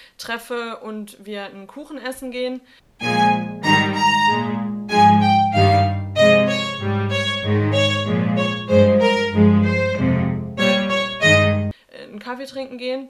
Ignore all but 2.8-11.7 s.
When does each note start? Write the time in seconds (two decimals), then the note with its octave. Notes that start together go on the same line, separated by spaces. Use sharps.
3.01 A#2 F3 G#3 G#5
3.63 G#2 D#3 G3 A#5
3.95 A#5
4.27 A#2 G#3
4.90 G#2 F3 G#3 G#5
5.21 G5
5.53 G2 D#3 G3 F5
6.16 C3 F3 G#3 D#5
6.48 C#5
6.79 G#2 G3
7.11 C#5
7.43 G#2 D#3 G#3
7.74 C#5
8.06 A#2 F3 G#3
8.37 C#5
8.69 G2 F3 G#3 C5
9.01 A#4
9.33 G2 F3 G#3
9.63 C5
9.95 F2 C3 F3 G#3
10.58 A#2 G3 C#5
10.90 C#5
11.21 G2 D#3 G#3 D#5